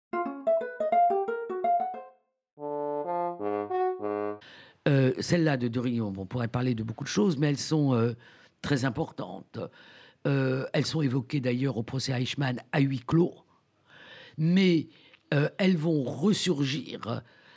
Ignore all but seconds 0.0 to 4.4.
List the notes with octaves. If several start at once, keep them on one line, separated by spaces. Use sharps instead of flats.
F4
C#4
E5
B4
D#5
F5
G4
A#4
F#4
F5
F#5
C5
D3
F3
G#2
F#4
G#2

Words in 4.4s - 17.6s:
euh, celle-là de Dorion, on pourrait parler de beaucoup de choses, mais elles sont euh, très importantes. Euh, elles sont évoquées d'ailleurs au procès Eichmann à huis clos, mais elles vont ressurgir